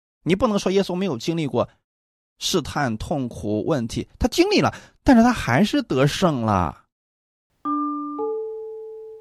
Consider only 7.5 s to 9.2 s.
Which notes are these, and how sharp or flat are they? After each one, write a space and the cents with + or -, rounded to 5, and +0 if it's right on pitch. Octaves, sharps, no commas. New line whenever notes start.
D4 +0 D6 +30
A4 +0 G#5 +30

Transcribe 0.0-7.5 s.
你不能说耶稣没有经历过试探、痛苦、问题，他经历了，但是他还是得胜了。